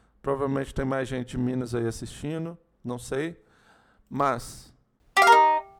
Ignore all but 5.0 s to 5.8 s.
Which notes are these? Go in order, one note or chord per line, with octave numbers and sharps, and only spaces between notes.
G4
F5
A#4
D#4